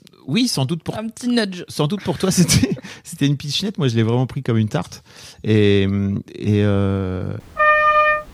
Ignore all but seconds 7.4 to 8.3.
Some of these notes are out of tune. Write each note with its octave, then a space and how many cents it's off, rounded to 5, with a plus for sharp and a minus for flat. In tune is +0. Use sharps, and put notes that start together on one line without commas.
D#5 -45